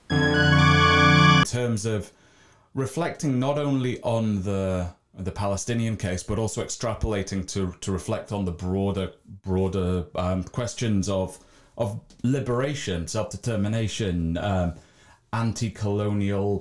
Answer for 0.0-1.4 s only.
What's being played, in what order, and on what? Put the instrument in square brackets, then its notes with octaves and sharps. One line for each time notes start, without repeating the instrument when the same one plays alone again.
[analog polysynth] F2 D3 G#6
F#6
C#6
D6
C#6
D6
C#6
D6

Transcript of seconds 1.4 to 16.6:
terms of reflecting not only on the the Palestinian case, but also extrapolating to to reflect on the broader broader um, questions of of liberation, self determination, um, anti-colonial,